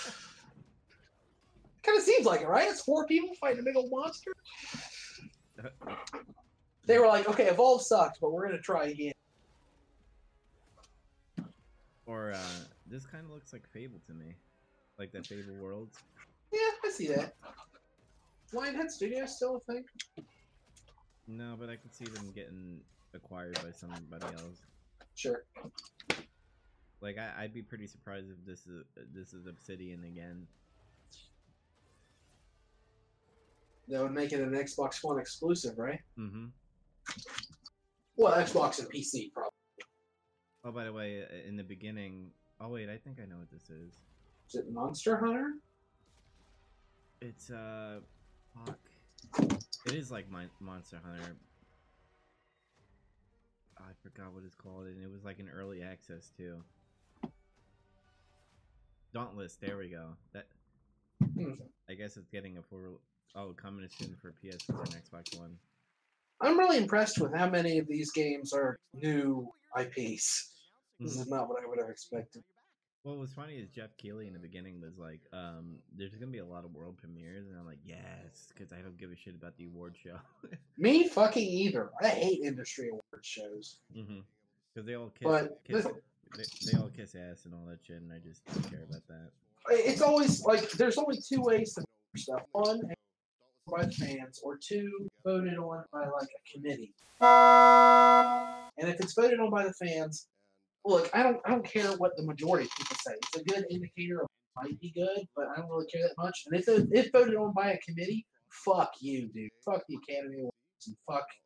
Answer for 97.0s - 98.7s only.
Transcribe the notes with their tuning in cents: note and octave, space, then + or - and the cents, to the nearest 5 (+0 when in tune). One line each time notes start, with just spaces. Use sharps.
B3 -15 E5 +40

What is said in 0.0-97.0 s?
kind of seems like it, right? It's four people fighting a big old monster. They were like, okay, Evolve sucks, but we're going to try again. Or uh this kind of looks like Fable to me. Like that Fable Worlds. Yeah, I see that. Lionhead Studios still a thing? No, but I could see them getting acquired by somebody else. Sure. Like I, I'd be pretty surprised if this is this is Obsidian again. That would make it an Xbox One exclusive, right? Mm-hmm. Well, Xbox and PC, probably. Oh, by the way, in the beginning. Oh wait, I think I know what this is. Is it Monster Hunter? It's uh, fuck. It is like Mon- Monster Hunter. Oh, I forgot what it's called, and it was like an early access too. Dauntless. There we go. That. I guess it's getting a full. Oh, coming soon for PS4 and Xbox One. I'm really impressed with how many of these games are new IPs. This is not what I would have expected. What was funny is Geoff Keighley in the beginning was like, um, "There's gonna be a lot of world premieres," and I'm like, "Yes," because I don't give a shit about the award show. Me fucking either. I hate industry award shows. mm-hmm. Because they all kiss, But kiss they, they all kiss ass and all that shit, and I just don't care about that. It's always like there's only two ways to stuff. One, by the fans, or two, voted on by like a committee.